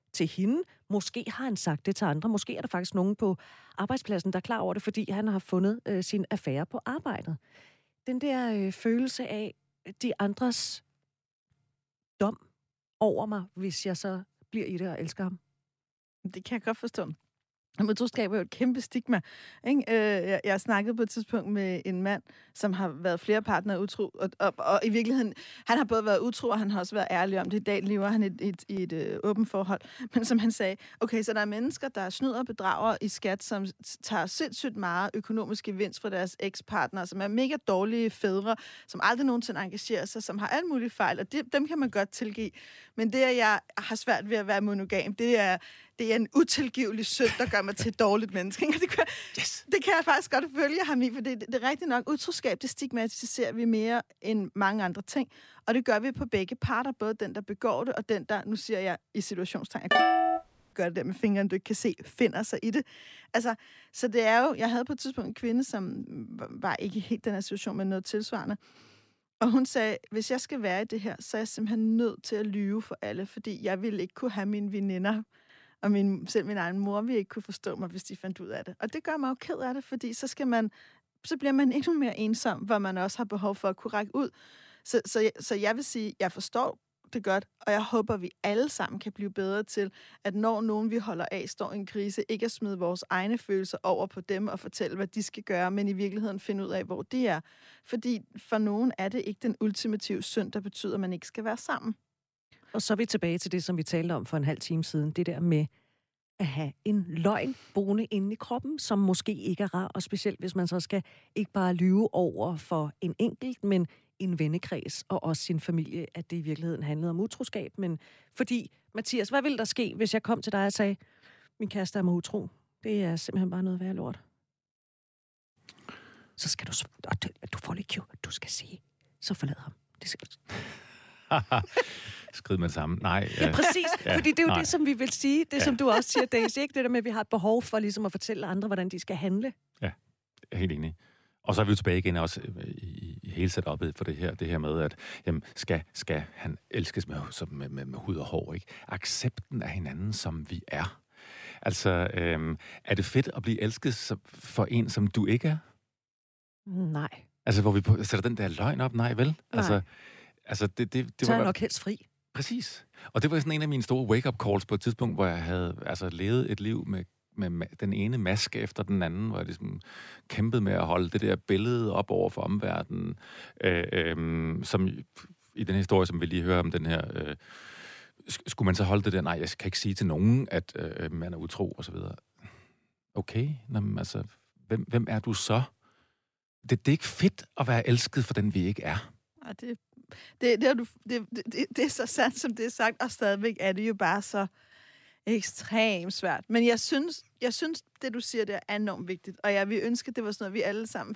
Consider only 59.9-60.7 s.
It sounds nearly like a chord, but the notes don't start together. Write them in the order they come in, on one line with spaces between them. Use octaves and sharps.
D5 F#5 E4